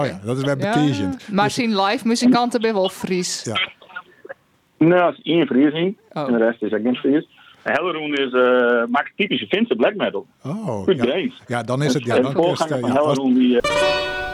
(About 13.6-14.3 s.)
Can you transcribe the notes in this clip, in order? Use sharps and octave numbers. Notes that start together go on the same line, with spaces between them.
D5
A#4
B4
F#4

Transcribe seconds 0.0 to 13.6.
Oh ja, dat is wel Ja, betegend. maar zien live muzikanten ben wel Fries. Ja. Nou, dat is één Friesing. Oh. En de rest is ook geen Fries. En Helleroen is, uh, maakt typische Finse black metal. Oh, Goed ja. Ja, dan is het, ja, dan eh, ja, als, Helleroen die...